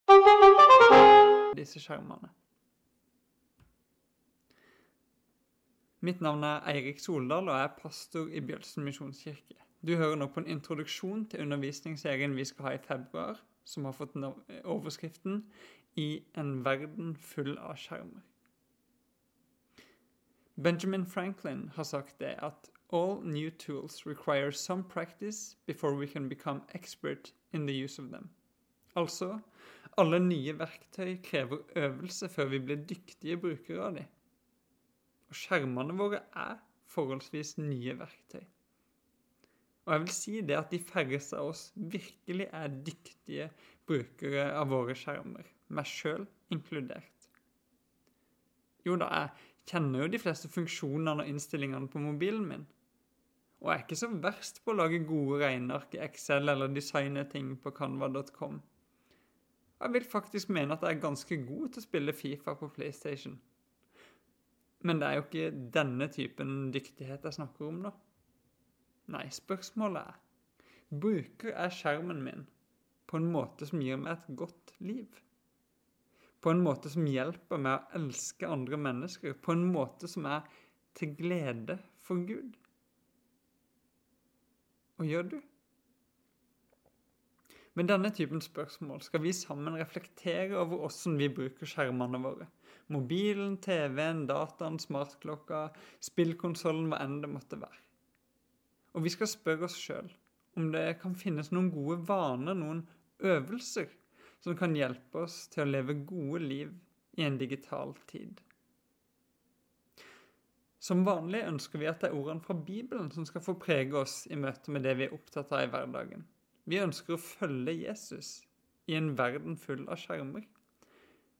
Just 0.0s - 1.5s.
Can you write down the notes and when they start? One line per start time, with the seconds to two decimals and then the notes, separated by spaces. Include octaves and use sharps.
0.09 G4
0.26 G#4
0.42 G4
0.59 D5
0.70 C5
0.80 A#4
0.91 C4 G#4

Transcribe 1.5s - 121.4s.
disse skjermene? Mitt navn er Eirik Soldal, og jeg er pastor i Bjølsen misjonskirke. Du hører nå på en introduksjon til undervisningsserien vi skal ha i februar, som har fått overskriften 'I en verden full av skjermer'. Benjamin Franklin har sagt det at All new tools require some practice before we can become expert in the use of them. Altså, alle nye verktøy krever øvelse før vi blir dyktige brukere av dem. Og skjermene våre er forholdsvis nye verktøy. Og jeg vil si det at de færreste av oss virkelig er dyktige brukere av våre skjermer, meg sjøl inkludert. Jo da, jeg kjenner jo de fleste funksjonene og innstillingene på mobilen min og jeg er ikke så verst på å lage gode regneark i Excel eller designe ting på canva.com. Jeg vil faktisk mene at jeg er ganske god til å spille Fifa på PlayStation. Men det er jo ikke denne typen dyktighet jeg snakker om da. Nei, spørsmålet er Bruker jeg skjermen min på en måte som gir meg et godt liv? På en måte som hjelper meg å elske andre mennesker? På en måte som er til glede for Gud? Og gjør du? Med denne typen spørsmål skal vi sammen reflektere over hvordan vi bruker skjermene våre. Mobilen, TV-en, dataen, smartklokka, spillkonsollen, hva enn det måtte være. Og vi skal spørre oss sjøl om det kan finnes noen gode vaner, noen øvelser, som kan hjelpe oss til å leve gode liv i en digital tid. Som vanlig ønsker vi at det er ordene fra Bibelen som skal få prege oss i møte med det vi er opptatt av i hverdagen. Vi ønsker å følge Jesus i en verden full av skjermer.